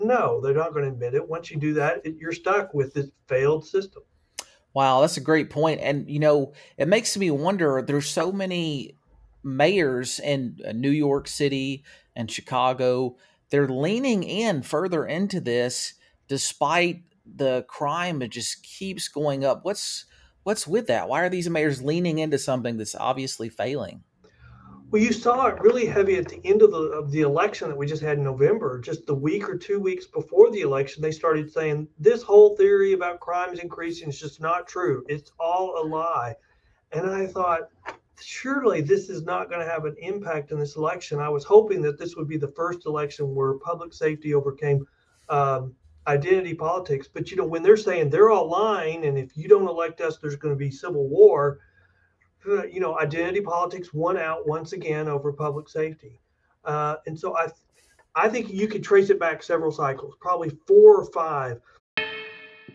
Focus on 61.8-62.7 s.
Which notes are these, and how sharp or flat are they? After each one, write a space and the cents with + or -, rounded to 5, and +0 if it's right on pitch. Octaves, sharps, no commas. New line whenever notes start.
A4 -10 D#5 +0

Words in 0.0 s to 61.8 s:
No, they're not going to admit it. Once you do that, it, you're stuck with this failed system. Wow, that's a great point. And you know, it makes me wonder. There's so many mayors in uh, New York City and Chicago. They're leaning in further into this, despite the crime. It just keeps going up. What's what's with that? Why are these mayors leaning into something that's obviously failing? Well, you saw it really heavy at the end of the of the election that we just had in November. Just the week or two weeks before the election, they started saying this whole theory about crimes increasing is just not true. It's all a lie. And I thought, surely this is not going to have an impact in this election. I was hoping that this would be the first election where public safety overcame um, identity politics. But you know, when they're saying they're all lying, and if you don't elect us, there's going to be civil war you know, identity politics won out once again over public safety. Uh, and so I, I think you could trace it back several cycles, probably four or five,